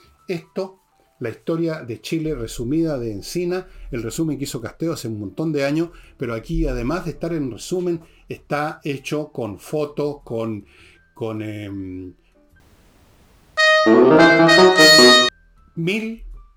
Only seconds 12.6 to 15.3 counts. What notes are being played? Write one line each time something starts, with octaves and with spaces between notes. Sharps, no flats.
D#5
A2
B2
C3
D#3
E3 C5
E3
D#5
F#3
D#3 D#5
B2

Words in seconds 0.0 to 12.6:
Esto la historia de Chile resumida de Encina, el resumen que hizo Casteo hace un montón de años, pero aquí además de estar en resumen, está hecho con fotos, con, con em,